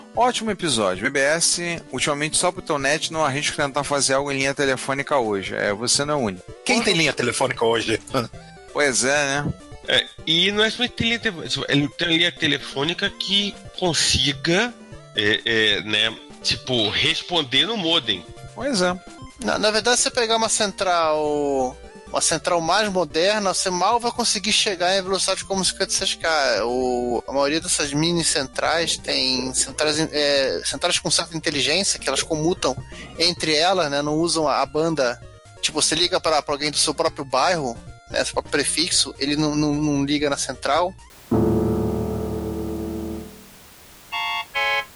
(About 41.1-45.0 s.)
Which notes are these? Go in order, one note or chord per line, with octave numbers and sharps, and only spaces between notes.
D#1 A2
F5 A5 A#5 C#6
A4 C#5 E5 F#5 G#5 C6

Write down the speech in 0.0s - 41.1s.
Ótimo episódio. BBS, ultimamente só pro Telnet não arrisco tentar fazer algo em linha telefônica hoje. É, você não é único. Quem tem linha telefônica hoje? pois é, né? É, e não é só linha telefônica, ele tem linha telefônica que consiga, é, é, né, tipo, responder no modem. Pois é. Na, na verdade, você pegar uma central uma central mais moderna, você mal vai conseguir chegar em velocidade como 56K. O, a maioria dessas mini centrais tem centrais, é, centrais com certa inteligência, que elas comutam entre elas, né, não usam a, banda. Tipo, você liga para alguém do seu próprio bairro, né, seu próprio prefixo, ele não, não, não liga na central,